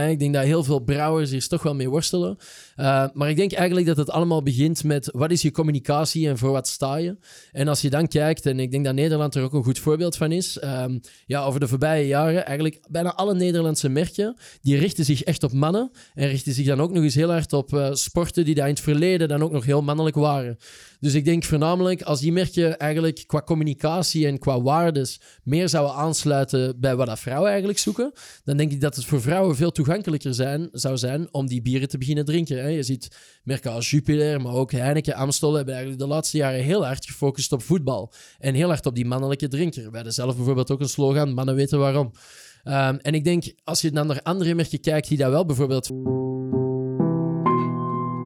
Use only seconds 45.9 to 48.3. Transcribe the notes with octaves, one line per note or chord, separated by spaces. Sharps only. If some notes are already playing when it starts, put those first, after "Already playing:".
Already playing: C3
C3
C3
E3
B2 C6
B2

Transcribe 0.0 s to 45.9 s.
Hè? Ik denk dat heel veel brouwers hier toch wel mee worstelen. Uh, maar ik denk eigenlijk dat het allemaal begint met wat is je communicatie en voor wat sta je? En als je dan kijkt, en ik denk dat Nederland er ook een goed voorbeeld van is. Um, ja, over de voorbije jaren, eigenlijk bijna alle Nederlandse merken, die richten zich echt op mannen. En richten zich dan ook nog eens heel hard op uh, sporten die daar in het verleden dan ook nog heel mannelijk waren. Dus ik denk voornamelijk als die merken eigenlijk qua communicatie en qua waardes meer zouden aansluiten bij wat dat vrouwen eigenlijk zoeken, dan denk ik dat het voor vrouwen veel toegankelijker zijn, zou zijn om die bieren te beginnen drinken. Hè. Je ziet merken als Jupiler, maar ook Heineken, Amstel hebben eigenlijk de laatste jaren heel hard gefocust op voetbal en heel hard op die mannelijke drinker. Wij hadden zelf bijvoorbeeld ook een slogan, mannen weten waarom. Um, en ik denk, als je dan naar andere merken kijkt die daar wel bijvoorbeeld